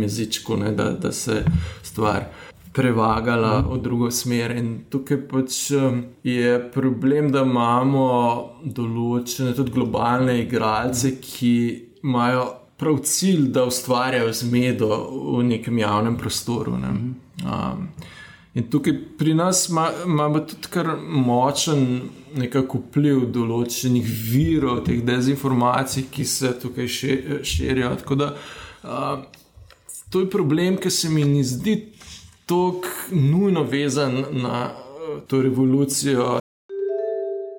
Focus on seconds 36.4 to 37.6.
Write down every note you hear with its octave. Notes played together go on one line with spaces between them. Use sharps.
G4
G#4
E5
A4
G4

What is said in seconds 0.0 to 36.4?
jeziku, da, da se stvar prevagala v drugo smer. In tukaj pač je problem, da imamo določene tudi globalne igralce, ki imajo prav cilj, da ustvarjajo zmedo v nekem javnem prostoru. Ne. Um, in tukaj pri nas imamo tudi kar močen nekako vpliv določenih virov, teh dezinformacij, ki se tukaj širijo. Tako da uh, to je problem, ki se mi ni zdi tako nujno vezan na to revolucijo